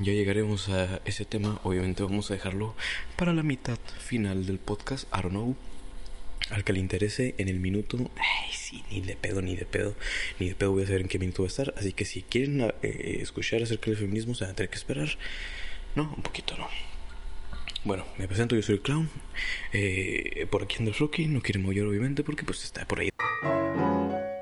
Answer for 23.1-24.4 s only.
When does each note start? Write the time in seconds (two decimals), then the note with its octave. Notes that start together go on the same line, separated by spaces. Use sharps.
23.19 D6 D#6 A#6 B6 D7
23.42 F#1 E4 C#5 E5 C6
23.74 F#2 F3 G#3 C#4 F#4 B4
24.09 C#5 F#5